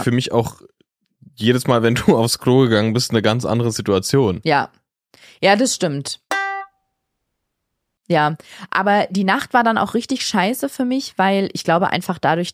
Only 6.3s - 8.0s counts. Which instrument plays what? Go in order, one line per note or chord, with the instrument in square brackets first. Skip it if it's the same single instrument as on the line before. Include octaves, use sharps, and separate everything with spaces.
[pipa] G4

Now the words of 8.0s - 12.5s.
Ja. Aber die Nacht war dann auch richtig scheiße für mich, weil ich glaube einfach dadurch,